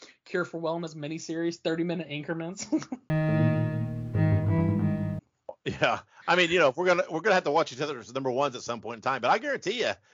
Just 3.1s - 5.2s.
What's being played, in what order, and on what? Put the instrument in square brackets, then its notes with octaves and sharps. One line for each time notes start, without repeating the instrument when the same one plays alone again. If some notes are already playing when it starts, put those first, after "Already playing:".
Already playing: [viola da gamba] D#3
[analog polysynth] A2
A#2
[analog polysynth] G#2 [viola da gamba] D#3
[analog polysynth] G2
[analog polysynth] G2 [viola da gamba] E3
[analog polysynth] G2
G#2
[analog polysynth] G#2 [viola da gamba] D#3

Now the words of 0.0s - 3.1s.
Cure for Wellness mini series, 30 minute increments.